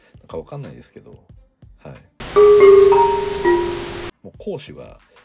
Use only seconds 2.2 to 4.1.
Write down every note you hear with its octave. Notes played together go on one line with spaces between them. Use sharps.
G#4
G4
A#5
F4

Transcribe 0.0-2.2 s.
かわかんないですけど、はい。